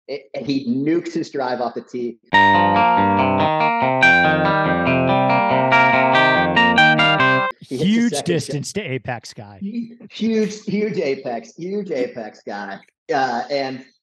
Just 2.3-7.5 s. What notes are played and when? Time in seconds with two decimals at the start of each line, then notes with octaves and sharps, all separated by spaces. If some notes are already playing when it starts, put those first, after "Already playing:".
2.33 G2 A#5
2.55 F3
2.76 A#3
2.97 G2
3.19 C3
3.40 D#3
3.60 A#3
3.82 C3
4.03 F2 G5
4.25 D#3
4.45 G3
4.66 F2
4.87 C3
5.09 G3
5.30 A#3
5.51 C3
5.72 A#3 A#4
5.93 C3
6.14 D#3 G4
6.36 F2
6.56 A#3 A#5
6.78 D#3 G5
6.99 G3 F5
7.19 C3 C5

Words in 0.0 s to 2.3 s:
It, he nukes his drive off the tee.